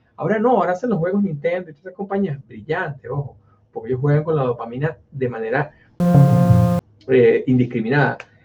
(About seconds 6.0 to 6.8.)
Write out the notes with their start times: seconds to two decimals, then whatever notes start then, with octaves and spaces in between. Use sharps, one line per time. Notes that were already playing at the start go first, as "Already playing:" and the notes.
Already playing: F3
6.14 C#3
6.32 A#2
6.50 F#2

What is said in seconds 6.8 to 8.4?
eh, indiscriminada.